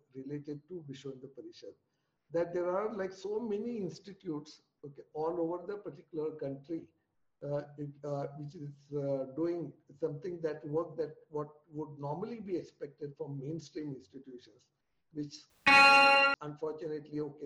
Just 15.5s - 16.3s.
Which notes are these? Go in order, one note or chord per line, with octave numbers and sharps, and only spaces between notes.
C#4 F6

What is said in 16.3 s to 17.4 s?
unfortunately, okay,